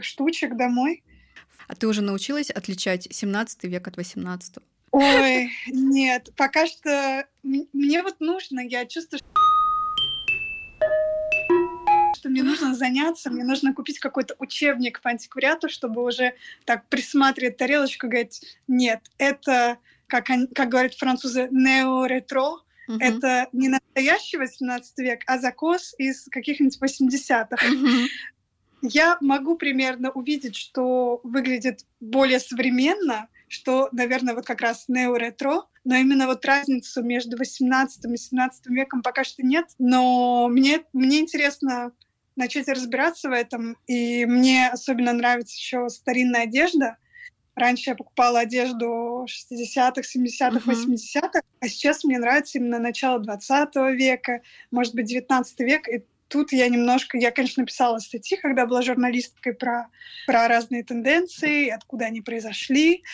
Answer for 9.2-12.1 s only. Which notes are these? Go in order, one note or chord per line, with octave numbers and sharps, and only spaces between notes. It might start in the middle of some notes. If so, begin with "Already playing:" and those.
D#6
G7
E7
D#5
E7
F4
G#5